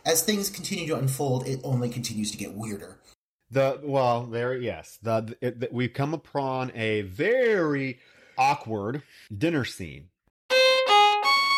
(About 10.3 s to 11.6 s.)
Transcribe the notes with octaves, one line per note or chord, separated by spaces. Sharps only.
C5
G#4
C#6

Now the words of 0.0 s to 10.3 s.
as things continue to unfold, it only continues to get weirder. The well, there yes, the, it, we've come upon a very awkward dinner scene.